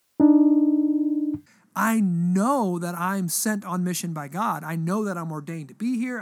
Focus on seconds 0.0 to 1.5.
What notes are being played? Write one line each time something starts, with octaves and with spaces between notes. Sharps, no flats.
D4 D#4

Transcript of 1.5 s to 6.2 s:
I know that I'm sent on mission by God. I know that I'm ordained to be here.